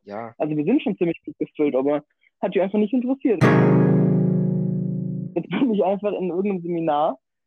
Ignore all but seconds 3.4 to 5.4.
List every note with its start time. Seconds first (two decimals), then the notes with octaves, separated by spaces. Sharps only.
3.41 C3 D#3 F#3 A#3 G#4 C#5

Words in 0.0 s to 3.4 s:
Ja, Also wir sind schon ziemlich gut gefüllt, aber hat die einfach nicht interessiert.